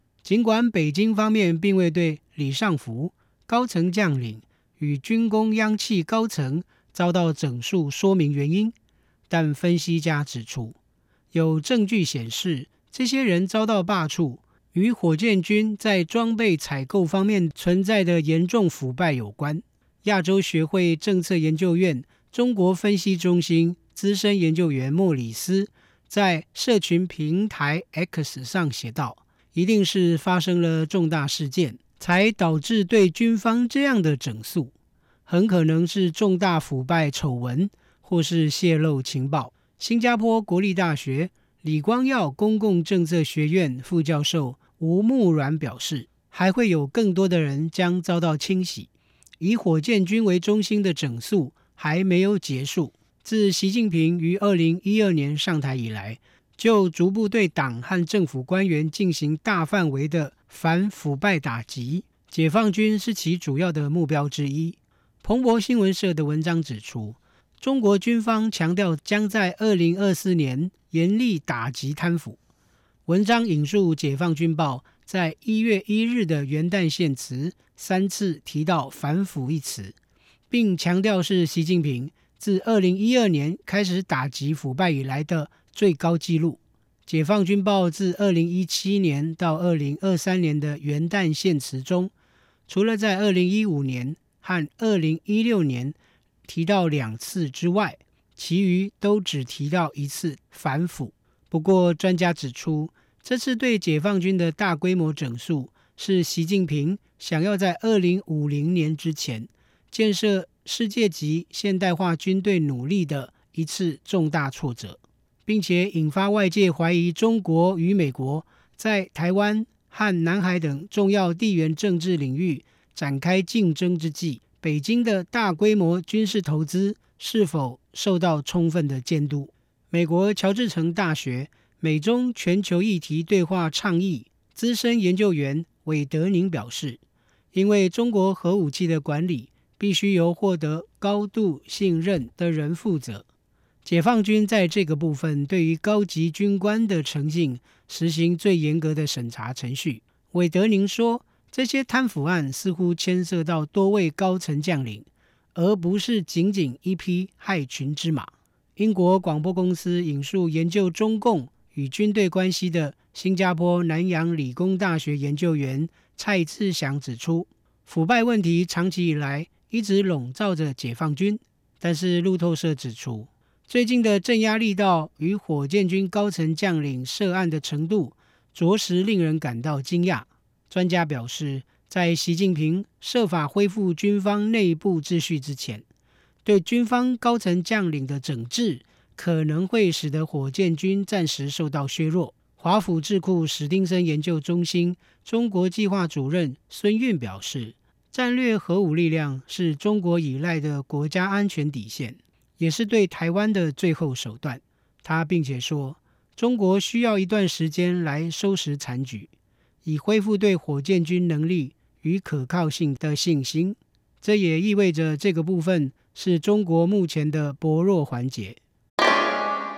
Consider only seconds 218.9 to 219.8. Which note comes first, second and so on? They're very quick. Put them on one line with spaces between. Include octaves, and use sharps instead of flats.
G#3 G4 D4 C#4